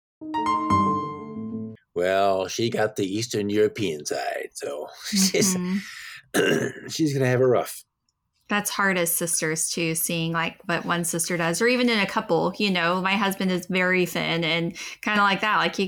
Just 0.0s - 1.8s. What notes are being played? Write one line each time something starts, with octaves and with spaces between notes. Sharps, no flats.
D#4
A#5
A3
C6
D#4
G2 C6
D3
D3
A3
A2
A2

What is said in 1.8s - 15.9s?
well, she got the Eastern European side, so she's Mhm. she's going to have a rough. That's hard as sisters too seeing like what one sister does or even in a couple you know my husband is very thin and kind of like that like he